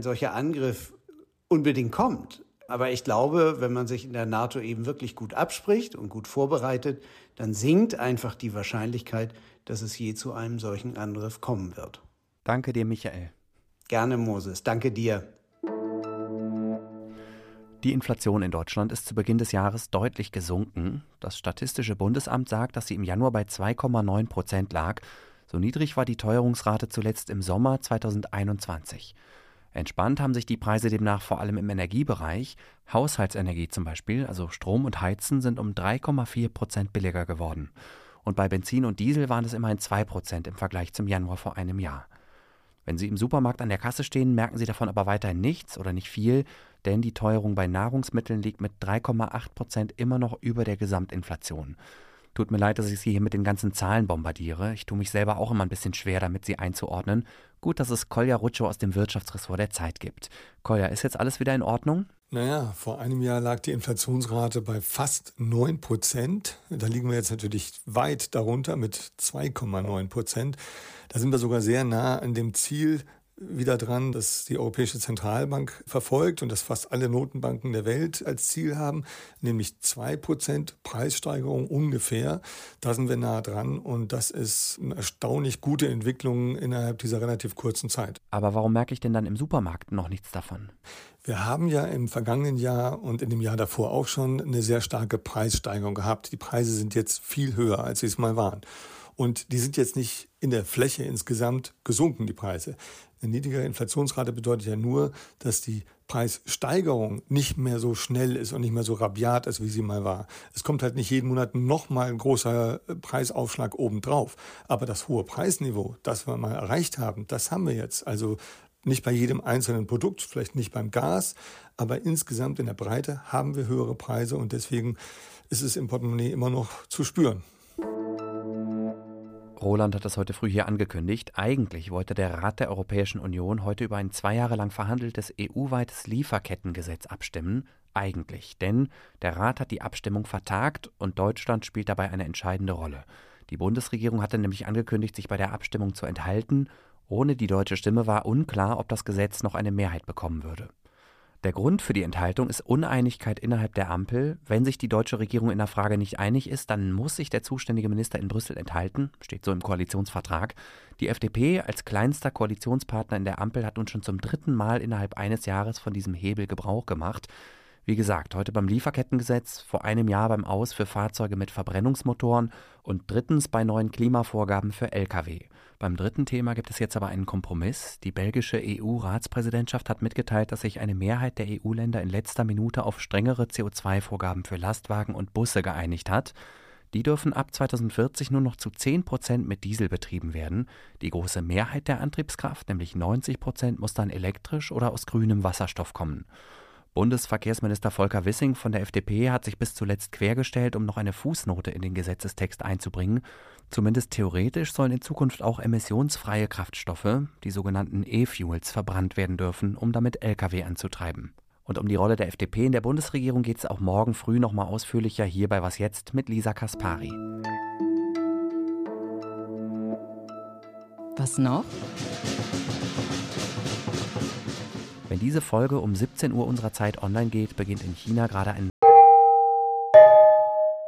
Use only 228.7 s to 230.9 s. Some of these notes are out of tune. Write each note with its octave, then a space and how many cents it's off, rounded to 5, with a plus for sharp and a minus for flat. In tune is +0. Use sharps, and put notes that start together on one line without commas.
A#4 +0 G5 +20
D#5 +0 G#5 +30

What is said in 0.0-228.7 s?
solcher Angriff unbedingt kommt. Aber ich glaube, wenn man sich in der NATO eben wirklich gut abspricht und gut vorbereitet, dann sinkt einfach die Wahrscheinlichkeit, dass es je zu einem solchen Angriff kommen wird. Danke dir, Michael. Gerne, Moses. Danke dir. Die Inflation in Deutschland ist zu Beginn des Jahres deutlich gesunken. Das Statistische Bundesamt sagt, dass sie im Januar bei 2,9 Prozent lag. So niedrig war die Teuerungsrate zuletzt im Sommer 2021. Entspannt haben sich die Preise demnach vor allem im Energiebereich. Haushaltsenergie zum Beispiel, also Strom und Heizen, sind um 3,4 Prozent billiger geworden. Und bei Benzin und Diesel waren es immerhin 2 Prozent im Vergleich zum Januar vor einem Jahr. Wenn Sie im Supermarkt an der Kasse stehen, merken Sie davon aber weiterhin nichts oder nicht viel, denn die Teuerung bei Nahrungsmitteln liegt mit 3,8 Prozent immer noch über der Gesamtinflation. Tut mir leid, dass ich Sie hier mit den ganzen Zahlen bombardiere. Ich tue mich selber auch immer ein bisschen schwer, damit sie einzuordnen. Gut, dass es Kolja Rutschow aus dem Wirtschaftsressort der Zeit gibt. Kolja, ist jetzt alles wieder in Ordnung? Naja, vor einem Jahr lag die Inflationsrate bei fast 9 Prozent. Da liegen wir jetzt natürlich weit darunter mit 2,9 Prozent. Da sind wir sogar sehr nah an dem Ziel wieder dran, dass die Europäische Zentralbank verfolgt und das fast alle Notenbanken der Welt als Ziel haben, nämlich zwei Prozent Preissteigerung ungefähr. Da sind wir nah dran und das ist eine erstaunlich gute Entwicklung innerhalb dieser relativ kurzen Zeit. Aber warum merke ich denn dann im Supermarkt noch nichts davon? Wir haben ja im vergangenen Jahr und in dem Jahr davor auch schon eine sehr starke Preissteigerung gehabt. Die Preise sind jetzt viel höher, als sie es mal waren. Und die sind jetzt nicht in der Fläche insgesamt gesunken, die Preise. Eine niedrigere Inflationsrate bedeutet ja nur, dass die Preissteigerung nicht mehr so schnell ist und nicht mehr so rabiat ist, wie sie mal war. Es kommt halt nicht jeden Monat nochmal ein großer Preisaufschlag obendrauf. Aber das hohe Preisniveau, das wir mal erreicht haben, das haben wir jetzt. Also nicht bei jedem einzelnen Produkt, vielleicht nicht beim Gas, aber insgesamt in der Breite haben wir höhere Preise und deswegen ist es im Portemonnaie immer noch zu spüren. Roland hat das heute früh hier angekündigt. Eigentlich wollte der Rat der Europäischen Union heute über ein zwei Jahre lang verhandeltes EU-weites Lieferkettengesetz abstimmen. Eigentlich, denn der Rat hat die Abstimmung vertagt und Deutschland spielt dabei eine entscheidende Rolle. Die Bundesregierung hatte nämlich angekündigt, sich bei der Abstimmung zu enthalten. Ohne die deutsche Stimme war unklar, ob das Gesetz noch eine Mehrheit bekommen würde. Der Grund für die Enthaltung ist Uneinigkeit innerhalb der Ampel. Wenn sich die deutsche Regierung in der Frage nicht einig ist, dann muss sich der zuständige Minister in Brüssel enthalten, steht so im Koalitionsvertrag. Die FDP als kleinster Koalitionspartner in der Ampel hat nun schon zum dritten Mal innerhalb eines Jahres von diesem Hebel Gebrauch gemacht. Wie gesagt, heute beim Lieferkettengesetz, vor einem Jahr beim Aus für Fahrzeuge mit Verbrennungsmotoren und drittens bei neuen Klimavorgaben für Lkw. Beim dritten Thema gibt es jetzt aber einen Kompromiss. Die belgische EU-Ratspräsidentschaft hat mitgeteilt, dass sich eine Mehrheit der EU-Länder in letzter Minute auf strengere CO2-Vorgaben für Lastwagen und Busse geeinigt hat. Die dürfen ab 2040 nur noch zu 10 Prozent mit Diesel betrieben werden. Die große Mehrheit der Antriebskraft, nämlich 90 Prozent, muss dann elektrisch oder aus grünem Wasserstoff kommen. Bundesverkehrsminister Volker Wissing von der FDP hat sich bis zuletzt quergestellt, um noch eine Fußnote in den Gesetzestext einzubringen. Zumindest theoretisch sollen in Zukunft auch emissionsfreie Kraftstoffe, die sogenannten E-Fuels, verbrannt werden dürfen, um damit Lkw anzutreiben. Und um die Rolle der FDP in der Bundesregierung geht es auch morgen früh nochmal ausführlicher hier bei Was jetzt mit Lisa Kaspari. Was noch? Wenn diese Folge um 17 Uhr unserer Zeit online geht, beginnt in China gerade ein